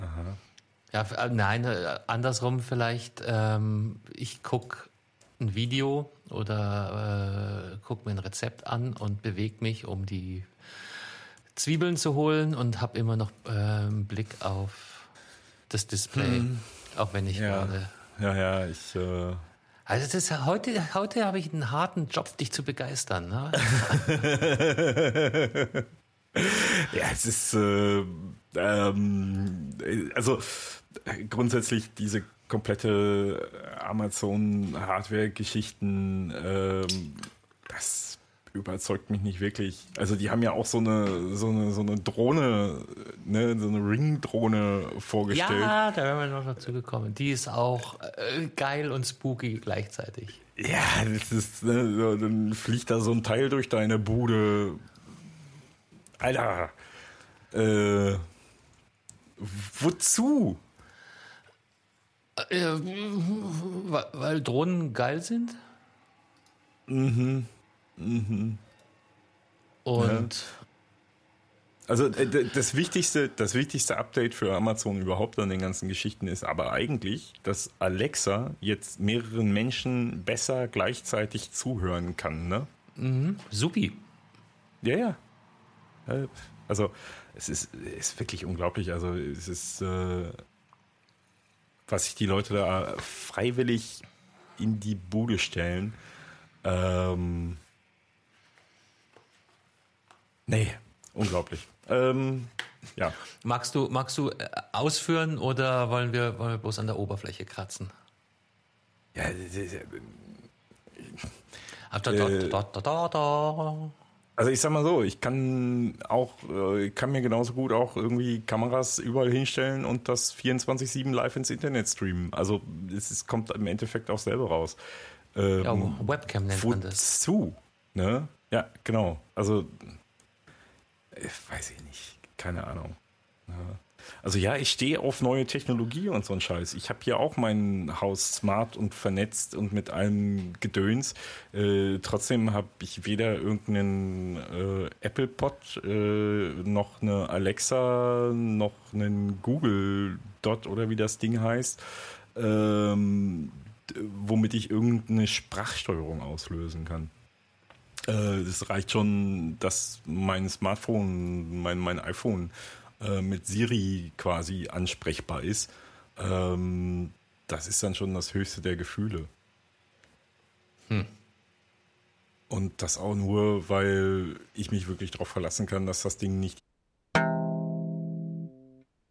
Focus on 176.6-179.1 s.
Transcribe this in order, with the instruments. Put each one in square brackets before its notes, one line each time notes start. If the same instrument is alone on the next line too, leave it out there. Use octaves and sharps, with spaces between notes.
[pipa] C3 [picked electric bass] E3 G#3